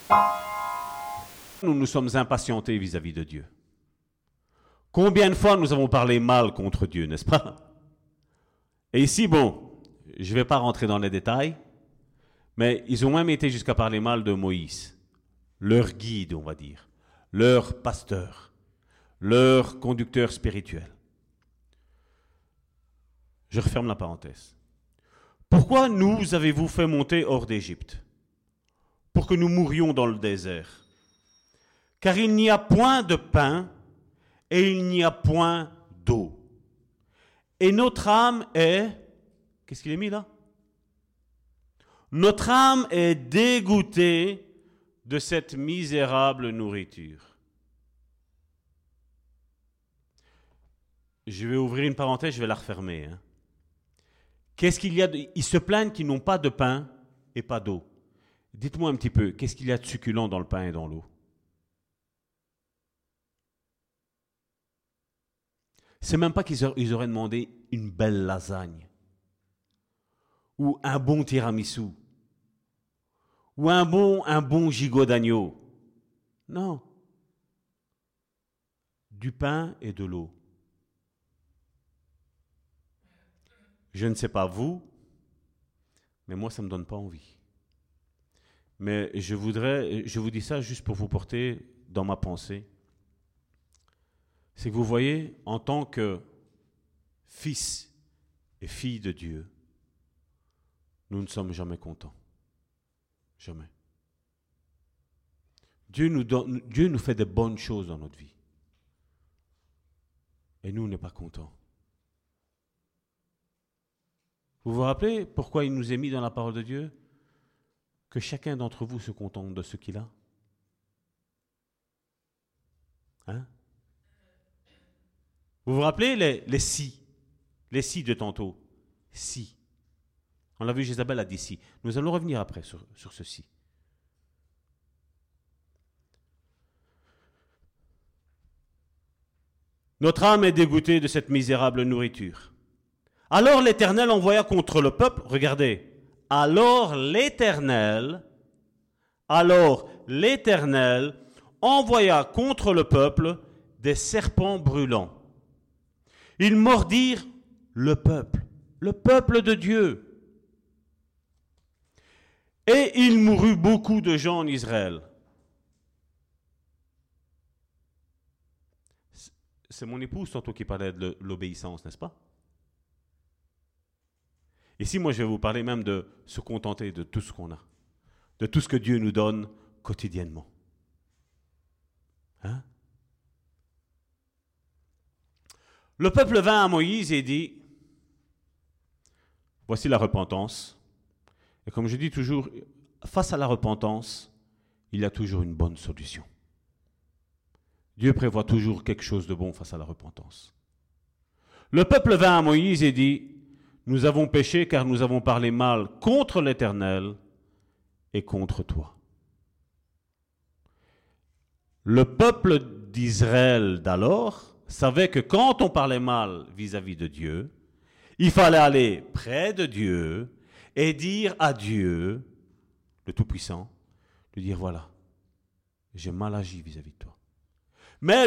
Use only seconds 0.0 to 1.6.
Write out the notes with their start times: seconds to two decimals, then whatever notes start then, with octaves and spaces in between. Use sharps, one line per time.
0.10 D#5 F5 G#5 B5 C6 D#6